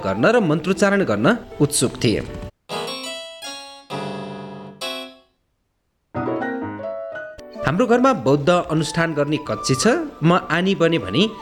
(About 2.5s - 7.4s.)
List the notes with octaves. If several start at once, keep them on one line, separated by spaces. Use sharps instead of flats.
E2 B2 G#3 A#3 B3
C4 C#6
E5 B5
C#4 F5 G#5
D2 G2 C#3
C4 F#4 E5 G#5
C2 B2 D4 F#5 D#6
E4 F#4 A4 C#5 D#5 E5
A#3 C4 G5 F#6 A#6
G#2
C#5 E5
D#5 F#6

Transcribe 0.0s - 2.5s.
गर्न र मन्त्रोच्चारण गर्न उत्सुक थिएँ।